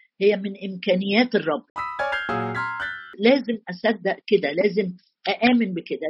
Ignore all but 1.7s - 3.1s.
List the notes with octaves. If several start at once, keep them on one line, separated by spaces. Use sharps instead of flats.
B5 D#6 E6 B6
C#5 D5 G#5 F6 G#6
F6 G6 G#6 C7 F7
A#2 F#3 G#4 F5 D#6 E6
A#5 C6 F6 G#6 B6
F#6 G6 A6 B6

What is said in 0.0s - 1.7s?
هي من إمكانيات الرب.